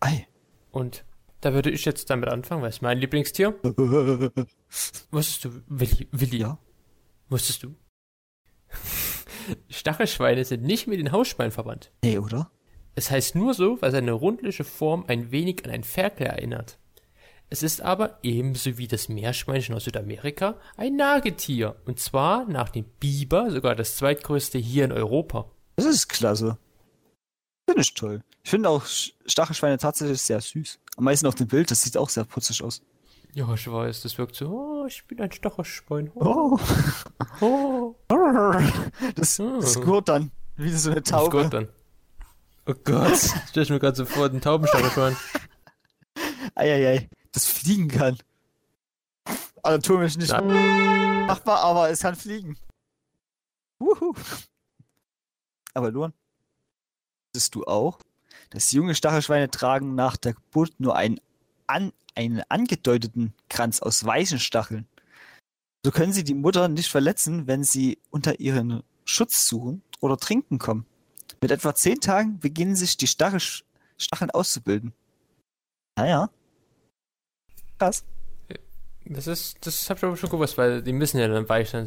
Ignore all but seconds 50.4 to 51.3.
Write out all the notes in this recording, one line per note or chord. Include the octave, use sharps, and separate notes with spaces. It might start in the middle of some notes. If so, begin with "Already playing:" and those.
Already playing: G3
A4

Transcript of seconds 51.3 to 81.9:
machbar, aber es kann fliegen. Wuhu. Aber Luan, wusstest du auch, dass junge Stachelschweine tragen nach der Geburt nur einen, an, einen angedeuteten Kranz aus weichen Stacheln. So können sie die Mutter nicht verletzen, wenn sie unter ihren Schutz suchen oder trinken kommen. Mit etwa zehn Tagen beginnen sich die Stachel, Stacheln auszubilden. Naja. Krass. Das ist, das hab ich aber schon gewusst, weil die müssen ja dann weich sein,